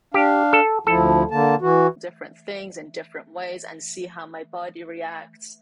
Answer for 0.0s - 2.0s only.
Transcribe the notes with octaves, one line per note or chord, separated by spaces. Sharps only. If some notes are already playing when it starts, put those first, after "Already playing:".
D4 G4 F5
A4
D2 F3 E4 A4
D3 A#3 A5
E3 F#4